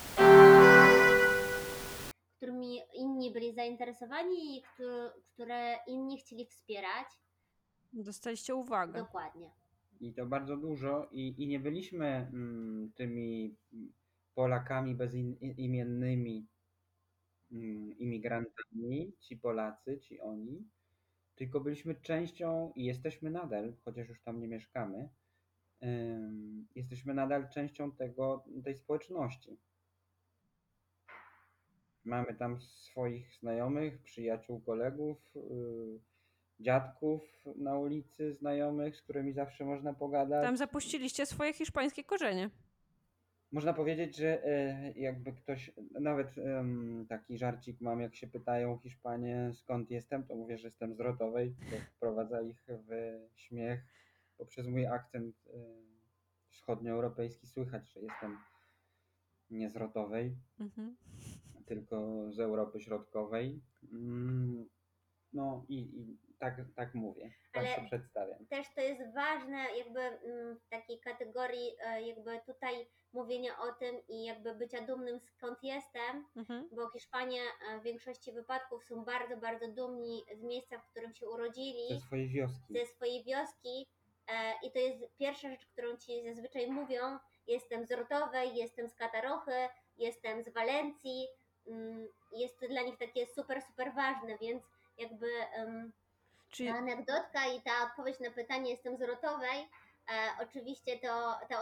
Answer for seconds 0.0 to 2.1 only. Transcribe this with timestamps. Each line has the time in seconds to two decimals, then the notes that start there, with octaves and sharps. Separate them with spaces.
0.17 D3 F#3 A3 C4 G4
0.61 B4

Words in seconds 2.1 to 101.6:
którymi inni byli zainteresowani i które, które inni chcieli wspierać. Dostaliście uwagę. Dokładnie. I to bardzo dużo i, i nie byliśmy mm, tymi Polakami bezimiennymi mm, imigrantami, ci Polacy, ci oni, tylko byliśmy częścią i jesteśmy nadal, chociaż już tam nie mieszkamy, jesteśmy nadal częścią tego, tej społeczności. Mamy tam swoich znajomych, przyjaciół, kolegów, yy, dziadków na ulicy, znajomych, z którymi zawsze można pogadać. Tam zapuściliście swoje hiszpańskie korzenie. Można powiedzieć, że e, jakby ktoś, nawet taki żarcik mam, jak się pytają Hiszpanie skąd jestem, to mówię, że jestem z Rotowej, to wprowadza ich w śmiech, bo przez mój akcent e, wschodnioeuropejski słychać, że jestem nie z Rotowej. Mhm. tylko z Europy Środkowej. No i, i tak, tak mówię, tak Ale- to przedstawiam. Też to jest ważne jakby mm, w takiej kategorii e, jakby tutaj mówienia o tym i jakby bycia dumnym skąd jestem, Mhm. bo Hiszpanie e, w większości wypadków są bardzo, bardzo dumni z miejsca, w którym się urodzili. Ze swojej wioski. ze swojej wioski e, i to jest pierwsza rzecz, którą ci zazwyczaj mówią. Jestem z Rotowej, jestem z Katarochy, jestem z Walencji. Mm, Jest to dla nich takie super, super ważne, więc jakby em, Czyli, ta anegdotka i ta odpowiedź na pytanie jestem z Rotowej, e, oczywiście to, ta